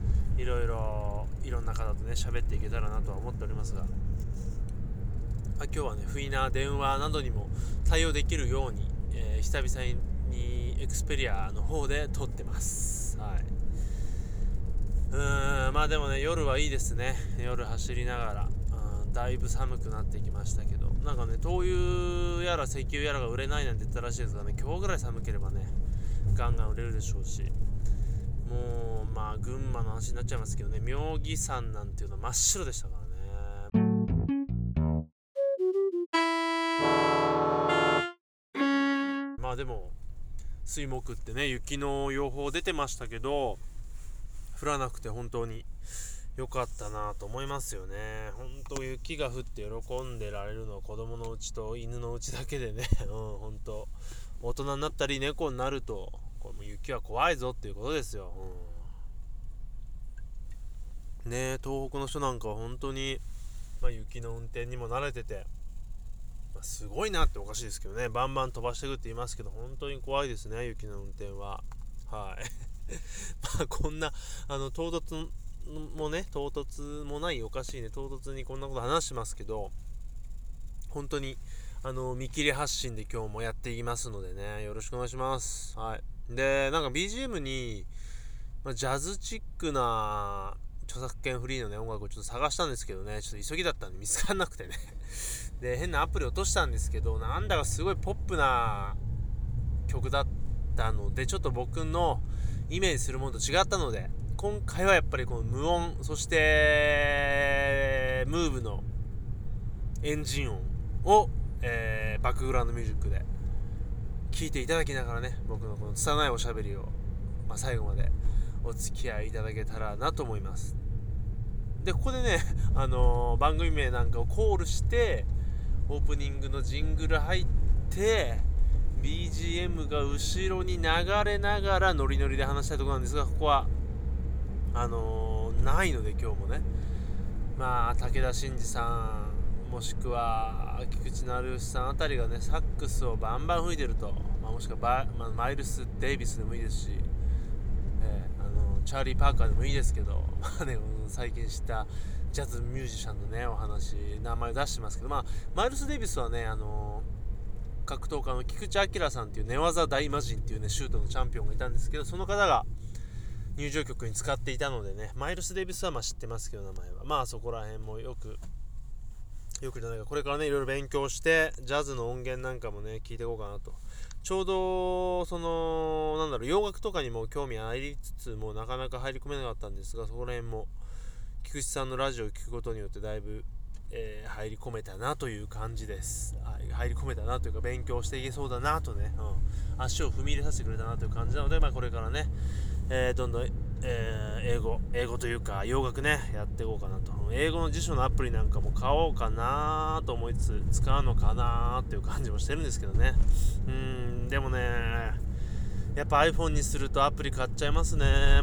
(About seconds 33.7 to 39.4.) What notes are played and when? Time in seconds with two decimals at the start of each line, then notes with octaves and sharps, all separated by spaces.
33.74 A2 F#3 A3
34.08 G#1 E2
34.28 C#4
34.49 A#1
34.76 D#2
35.36 C#5
35.59 F#4
35.73 G4
35.92 F4
36.14 E4
36.79 E2 B2 D3
37.69 F4
38.55 C#4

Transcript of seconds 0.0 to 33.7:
いろいろ、いろんな方とね、喋っていけたらなとは思っておりますが、まあ、今日はね、不意な電話などにも対応できるように、えー、久々にエクスペリアの方で撮ってます。はい。うーん、まあでもね、夜はいいですね。夜走りながら。だいぶ寒くなってきましたけど、なんかね、灯油やら石油やらが売れないなんて言ったらしいですがね、今日ぐらい寒ければね、ガンガン売れるでしょうし、もう、まあ、群馬の話になっちゃいますけどね、妙義山なんていうのは真っ白でしたからね。